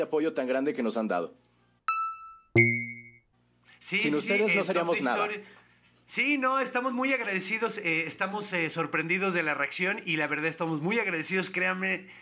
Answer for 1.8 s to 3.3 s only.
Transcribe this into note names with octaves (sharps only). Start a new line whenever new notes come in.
E6
A#2 C7 C#7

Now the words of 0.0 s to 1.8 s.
apoyo tan grande que nos han dado.